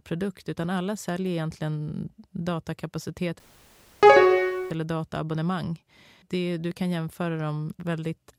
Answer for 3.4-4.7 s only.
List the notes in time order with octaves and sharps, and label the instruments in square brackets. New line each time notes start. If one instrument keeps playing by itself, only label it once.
[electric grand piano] G#4
C#5
F#4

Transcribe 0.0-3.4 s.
produkt, utan alla säljer egentligen datakapacitet